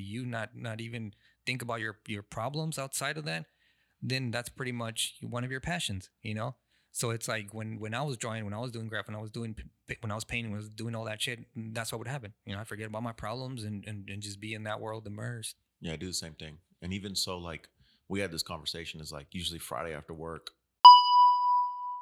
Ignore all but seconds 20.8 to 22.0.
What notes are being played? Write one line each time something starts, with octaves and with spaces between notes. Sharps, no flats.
B5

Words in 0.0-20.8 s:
you not not even think about your your problems outside of that, then that's pretty much one of your passions. You know. So it's like when when I was drawing, when I was doing graph, when I was doing when I was painting, when I was doing all that shit. Mm, that's what would happen. You know, I forget about my problems and and, and just be in that world immersed. Yeah, I do the same thing. And even so, like we had this conversation is like usually Friday after work,